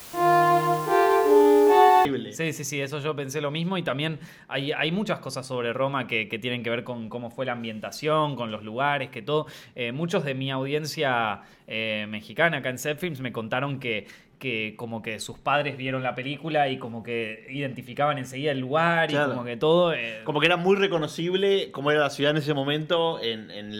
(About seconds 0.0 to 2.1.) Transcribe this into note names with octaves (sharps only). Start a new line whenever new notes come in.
D#3 F4
F4 G4 A4
D4 G#4
F#4 A5